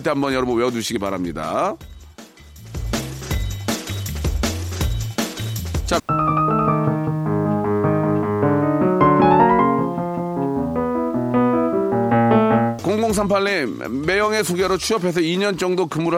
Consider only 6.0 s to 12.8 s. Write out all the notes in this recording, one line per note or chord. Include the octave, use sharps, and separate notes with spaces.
D#3 E6
D#6
D#3 D6
D#6
A3 E6
D#6
D#3 D6
D#3
D#3
G#2
G#3
G#2
D#3
G#2
G#2
D3
D#4
F#3
D3 C6
F#3 G#5
A5
A#3 A#5
B5
C#3 C6
F3
F3
F3
C#3
E2
B3
E4
B2
B3
E4
G3
A#2
A#2
A3
A#2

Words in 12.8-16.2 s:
0038님, 매형의 소개로 취업해서 2년 정도 근무를